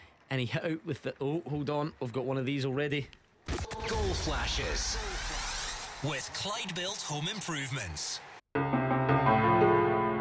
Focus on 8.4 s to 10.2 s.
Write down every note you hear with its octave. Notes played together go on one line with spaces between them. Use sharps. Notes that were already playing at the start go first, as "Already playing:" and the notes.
C#2
C3
C3
C#2
A2
F3
G#3